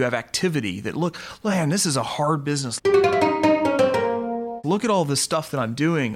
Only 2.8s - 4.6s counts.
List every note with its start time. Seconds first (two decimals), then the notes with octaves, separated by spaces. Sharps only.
2.85 G4
2.94 F#4
3.04 F4
3.13 E4
3.21 D#4
3.43 D#4
3.65 C#4
3.79 C4
3.94 A#3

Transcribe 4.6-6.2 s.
Look at all this stuff that I'm doing.